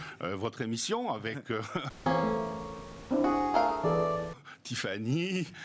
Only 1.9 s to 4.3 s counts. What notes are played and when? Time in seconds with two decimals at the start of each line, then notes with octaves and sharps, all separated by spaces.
2.06 E3 A#3 C4 C#4 G#4
2.23 A3
3.11 C4 D4 E4
3.24 F#4 G#4
3.54 A3 A#4 F5
3.84 E3 G#4 A4 D5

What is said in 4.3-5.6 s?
Tiffany,